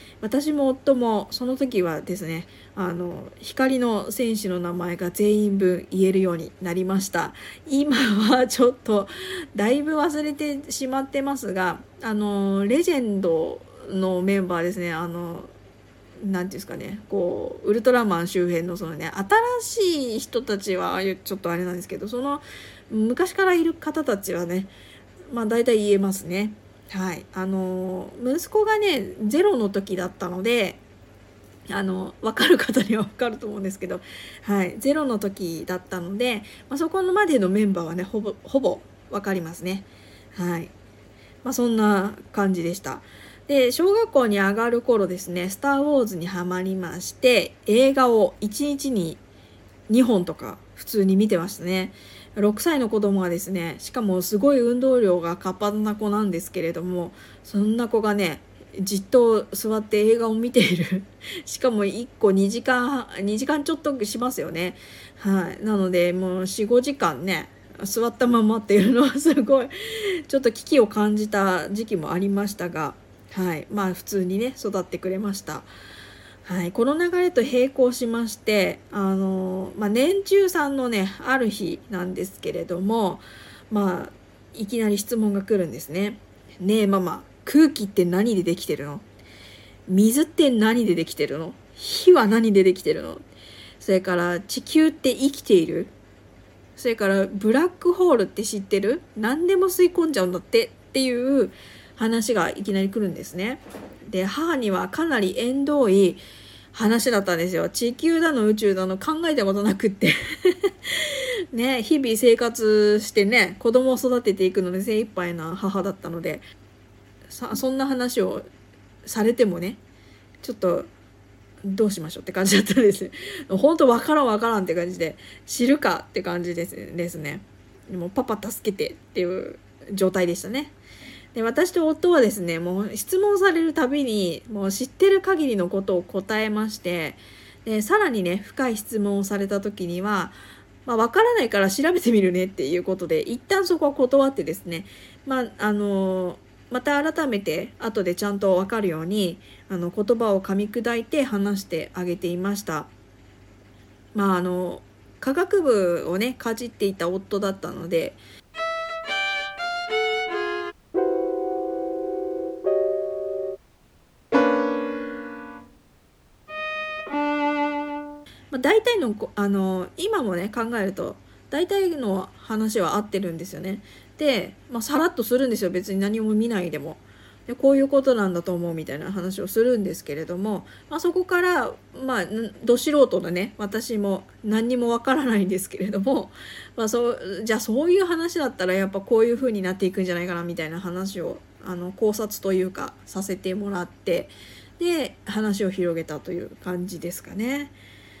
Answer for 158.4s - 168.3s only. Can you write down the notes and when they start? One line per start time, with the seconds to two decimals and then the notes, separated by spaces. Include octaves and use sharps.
158.55 E5
159.05 D5 G5
159.58 F5
159.88 A4 F#5
160.28 F4 G#4
160.94 E4 F#4 G4 B4 C5 F#5
162.64 F#4 G4 C#5 D#5
164.32 A#3 C#4 D4 B4
166.51 D#5
167.09 D4